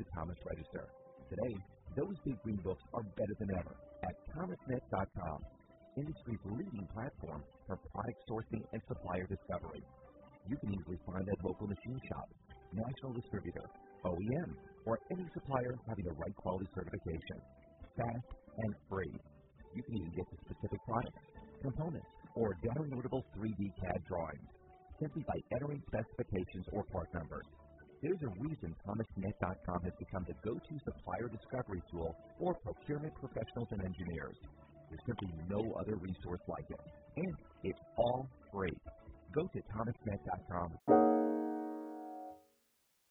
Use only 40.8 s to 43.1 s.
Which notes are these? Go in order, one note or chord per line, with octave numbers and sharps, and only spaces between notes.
A#3 D#4 G#4 A#4 C#5 F#5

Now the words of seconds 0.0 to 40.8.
the Thomas Register. Today, those big green books are better than ever at thomasnet.com, industry's leading platform for product sourcing and supplier discovery. You can easily find that local machine shop, national distributor, OEM, or any supplier having the right quality certification. Fast and free. You can even get the specific products, components, or downloadable 3D CAD drawings simply by entering specifications or part numbers. There's a reason ThomasNet.com has become the go-to supplier discovery tool for procurement professionals and engineers. There's simply no other resource like it. And it's all free. Go to thomasnet.com